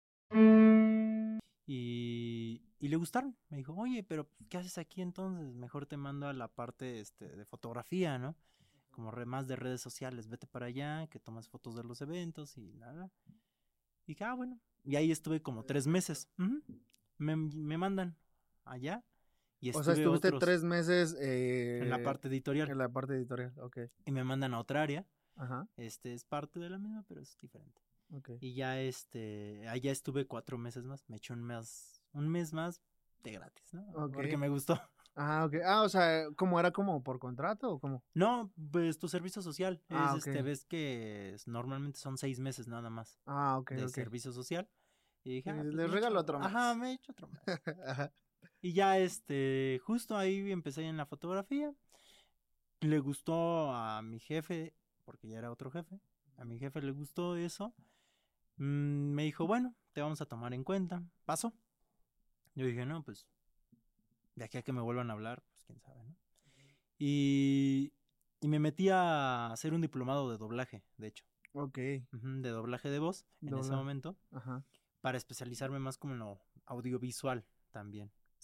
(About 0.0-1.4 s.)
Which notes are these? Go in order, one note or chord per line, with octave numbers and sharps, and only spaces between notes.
A3